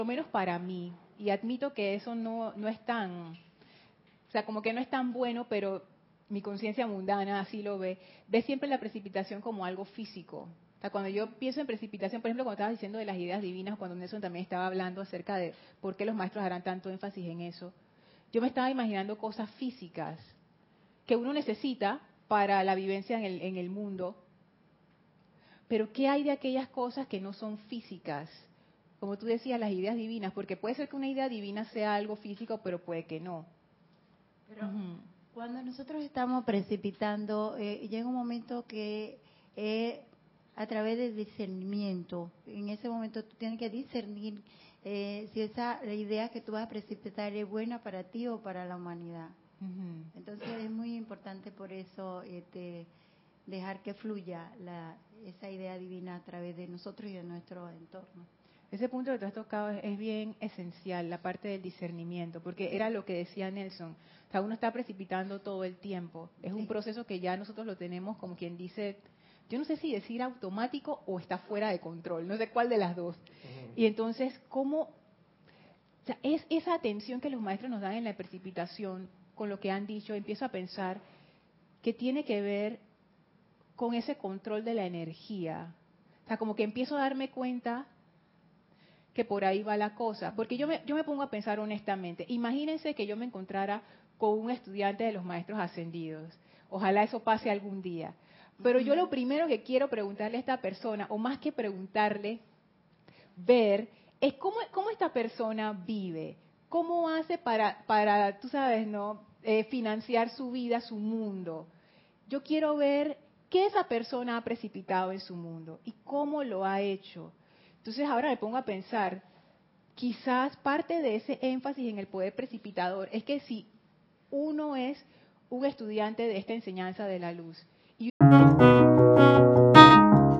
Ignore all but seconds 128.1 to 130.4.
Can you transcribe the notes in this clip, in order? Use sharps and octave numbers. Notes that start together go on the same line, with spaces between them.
C#3
C#4
D#2
B2 B3
D#4
B2
B2 C#4
B2
B2
C#2 D#4
G#3
C#2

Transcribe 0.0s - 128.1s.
menos para mí, y admito que eso no, no es tan, o sea, como que no es tan bueno, pero mi conciencia mundana así lo ve, ve siempre la precipitación como algo físico. O sea, cuando yo pienso en precipitación, por ejemplo, cuando estabas diciendo de las ideas divinas, cuando Nelson también estaba hablando acerca de por qué los maestros harán tanto énfasis en eso, yo me estaba imaginando cosas físicas que uno necesita para la vivencia en el, en el mundo, pero ¿qué hay de aquellas cosas que no son físicas? Como tú decías, las ideas divinas, porque puede ser que una idea divina sea algo físico, pero puede que no. Pero cuando nosotros estamos precipitando, eh, llega un momento que eh, a través del discernimiento, en ese momento tú tienes que discernir eh, si esa la idea que tú vas a precipitar es buena para ti o para la humanidad. Ujú. Entonces es muy importante por eso este, dejar que fluya la, esa idea divina a través de nosotros y de nuestro entorno. Ese punto que tú has tocado es, bien esencial, la parte del discernimiento, porque era lo que decía Nelson. O sea, uno está precipitando todo el tiempo. Es un proceso que ya nosotros lo tenemos como quien dice, yo no sé si decir automático o está fuera de control, no sé cuál de las dos. Y entonces, ¿cómo? O sea, es esa atención que los maestros nos dan en la precipitación, con lo que han dicho, empiezo a pensar que tiene que ver con ese control de la energía. O sea, como que empiezo a darme cuenta que por ahí va la cosa. Porque yo me, yo me pongo a pensar honestamente, imagínense que yo me encontrara con un estudiante de los maestros ascendidos. Ojalá eso pase algún día. Pero yo lo primero que quiero preguntarle a esta persona, o más que preguntarle, ver, es cómo, cómo esta persona vive, cómo hace para, para tú sabes, ¿no? Eh, financiar su vida, su mundo. Yo quiero ver qué esa persona ha precipitado en su mundo y cómo lo ha hecho. Entonces ahora me pongo a pensar, quizás parte de ese énfasis en el poder precipitador es que si uno es un estudiante de esta enseñanza de la luz y